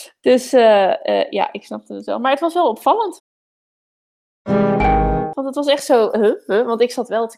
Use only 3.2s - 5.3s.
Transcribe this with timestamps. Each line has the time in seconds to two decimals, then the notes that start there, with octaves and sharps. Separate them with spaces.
4.48 C3 E3 G3 G#3
4.80 G#1 D#3 G5 G#5